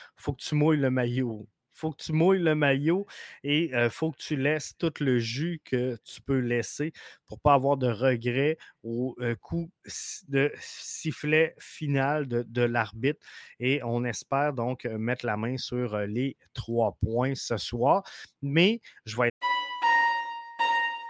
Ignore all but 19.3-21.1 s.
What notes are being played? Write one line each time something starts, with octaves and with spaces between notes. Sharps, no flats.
B5
A#5
A#5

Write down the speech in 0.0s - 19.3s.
faut que tu mouilles le maillot faut que tu mouilles le maillot et euh, faut que tu laisses tout le jus que tu peux laisser pour pas avoir de regrets au euh, coup de sifflet final de, l'arbitre. Et on espère donc mettre la main sur euh, les trois points ce soir. Mais je vais